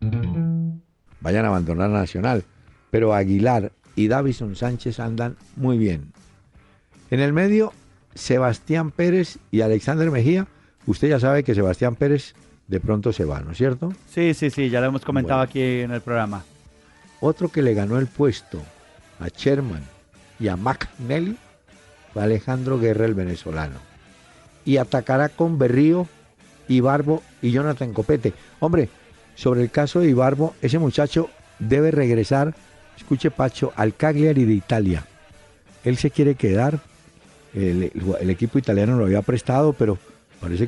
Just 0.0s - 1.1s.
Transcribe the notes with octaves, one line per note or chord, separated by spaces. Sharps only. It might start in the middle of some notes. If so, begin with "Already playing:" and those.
A2
A#2
F2
E3